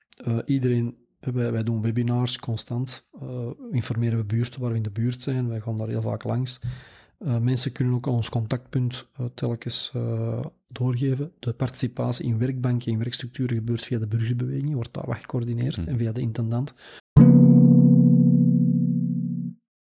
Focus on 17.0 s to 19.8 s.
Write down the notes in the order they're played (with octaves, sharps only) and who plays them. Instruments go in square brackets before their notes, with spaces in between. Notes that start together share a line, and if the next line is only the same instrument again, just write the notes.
[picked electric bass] C#3 F3 A#3 B3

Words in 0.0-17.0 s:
uh, iedereen, wij, wij, doen webinars constant, uh, informeren we buurten waar we in de buurt zijn, wij gaan daar heel vaak langs. mensen kunnen ook ons contactpunt telkens doorgeven. De participatie in werkbanken, in werkstructuren gebeurt via de burgerbeweging, wordt daar wat gecoördineerd mm. en via de intendant.